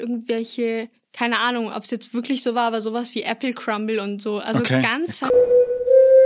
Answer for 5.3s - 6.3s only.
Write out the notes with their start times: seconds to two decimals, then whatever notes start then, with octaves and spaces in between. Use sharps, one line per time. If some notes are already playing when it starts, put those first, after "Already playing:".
Already playing: B4
5.88 C5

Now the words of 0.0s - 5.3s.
irgendwelche, keine Ahnung, ob es jetzt wirklich so war, aber sowas wie Apple Crumble und so. Also Okay, ganz cool.